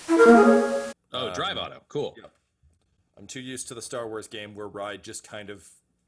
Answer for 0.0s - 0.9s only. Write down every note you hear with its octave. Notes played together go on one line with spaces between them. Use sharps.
E4
A#4
A#3
G#4
C#5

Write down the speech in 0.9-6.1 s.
Oh, drive Um, auto. Cool. I'm too used to the Star Wars game where ride just kind of